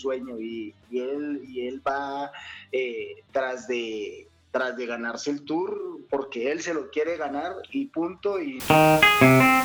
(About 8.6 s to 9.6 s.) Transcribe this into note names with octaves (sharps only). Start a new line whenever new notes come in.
D#3
G#4
C3
C4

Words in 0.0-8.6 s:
sueño y, él, y él va eh, tras de tras de ganarse el tour porque él se lo quiere ganar y punto, y